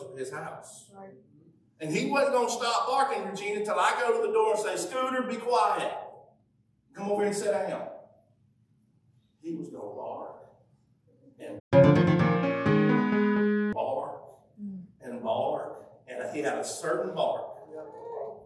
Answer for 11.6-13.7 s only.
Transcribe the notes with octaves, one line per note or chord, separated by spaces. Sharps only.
C#3 F3
D3
D#3 F3
D#3
A#2 D#3
C#4
D#3 G#3
B3
G#3
G#3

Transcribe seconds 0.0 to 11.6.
to his house. Right. And he wasn't going to stop barking, Regina, until I go to the door and say, Scooter, be quiet. Come over here and sit down. He was going to bark and